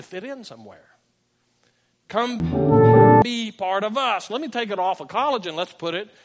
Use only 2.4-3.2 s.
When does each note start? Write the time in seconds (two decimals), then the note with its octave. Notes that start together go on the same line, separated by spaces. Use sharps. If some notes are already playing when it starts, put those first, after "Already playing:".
Already playing: E2
2.52 D3 A3 C#4 G4
2.71 A#2 A4
2.91 G3 D4 G4 A#4